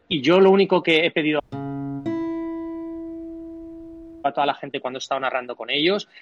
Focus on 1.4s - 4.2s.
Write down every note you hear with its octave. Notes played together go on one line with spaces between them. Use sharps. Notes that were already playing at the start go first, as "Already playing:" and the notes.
C#3
E4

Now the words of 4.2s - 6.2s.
a toda la gente cuando he estado narrando con ellos,